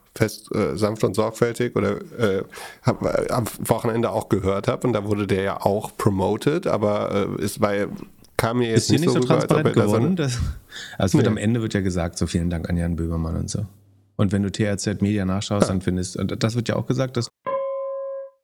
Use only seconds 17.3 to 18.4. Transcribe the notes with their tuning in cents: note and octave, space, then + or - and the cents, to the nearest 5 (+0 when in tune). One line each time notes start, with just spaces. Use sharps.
C#5 -30 C6 -20